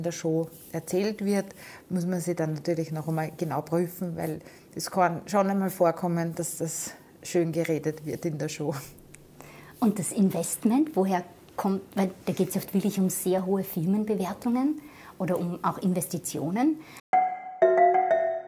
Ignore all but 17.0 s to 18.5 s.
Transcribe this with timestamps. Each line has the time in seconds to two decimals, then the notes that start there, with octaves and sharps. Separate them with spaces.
17.13 F#5
17.62 F#4 E5
17.65 B4
17.78 F5
17.94 F#5
18.11 E5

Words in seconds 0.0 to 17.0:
der Show erzählt wird. Muss man sich dann natürlich noch einmal genau prüfen, weil es kann schon einmal vorkommen, dass das schön geredet wird in der Show. Und das Investment, woher kommt, weil da geht es oft wirklich um sehr hohe Firmenbewertungen oder um auch Investitionen.